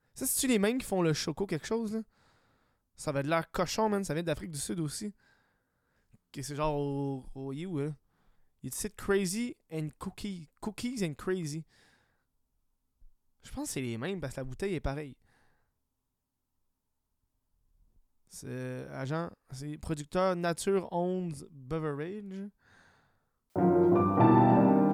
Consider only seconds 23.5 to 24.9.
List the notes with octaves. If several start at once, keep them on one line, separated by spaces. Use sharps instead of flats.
F#2 D#3 F3
G2 D6
D#2 B2 G3 E4 A5
D#3 G3 A#3 C4 D4